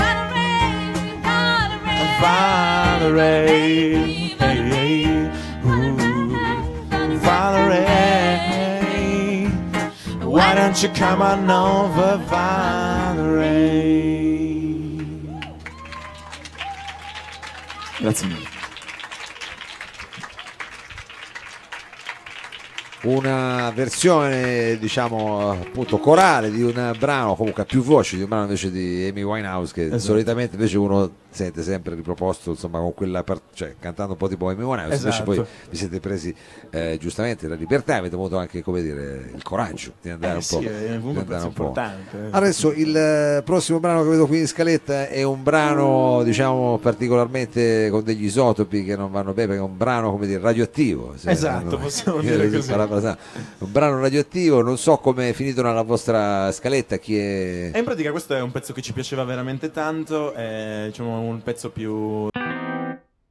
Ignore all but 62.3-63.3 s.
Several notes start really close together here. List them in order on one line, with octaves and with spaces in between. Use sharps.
B3 G4 E3 C4 D#4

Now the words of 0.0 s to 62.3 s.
Valerie, Valerie, Valerie. Hey, hey. Ooh. Valerie. Why don't you come on over, Valerie? Grazie mille. Una versione diciamo appunto corale di un brano comunque a più voci di un brano invece di Amy Winehouse che Esatto. solitamente invece uno sente sempre riproposto insomma con quella par- cioè cantando un po' tipo Amy Winehouse invece Esatto. poi vi siete presi eh, giustamente la libertà avete avuto anche come dire il coraggio di andare Eh un sì, po' è di andare un po'. importante. Adesso il eh, prossimo brano che vedo qui in scaletta è un brano diciamo particolarmente con degli isotopi che non vanno bene perché è un brano come dire radioattivo Esatto, possiamo dire così. Parafrasando. un brano radioattivo non so come è finito nella vostra scaletta chi è E in pratica questo è un pezzo che ci piaceva veramente tanto, è diciamo, un pezzo più,